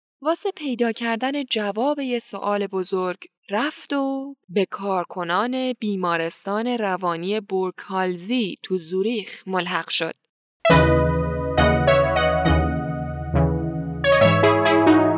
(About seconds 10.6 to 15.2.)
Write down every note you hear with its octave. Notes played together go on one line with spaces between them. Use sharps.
E5
D#2 C#3 E3 B4 D#5
D#2 C#3 E3 D#5 F#5
C#5 E5
D#5 F#5
D#2 C#3 E3 D#5 F#5
D#2 C#3 E3
C#5
D#5
G#2 E3 C#5 E5
E4 G#4
E4 G#4
D#4 F#4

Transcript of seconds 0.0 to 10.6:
واسه پیدا کردن جواب یه سوال بزرگ رفت و به کارکنان بیمارستان روانی بورکالزی تو زوریخ ملحق شد.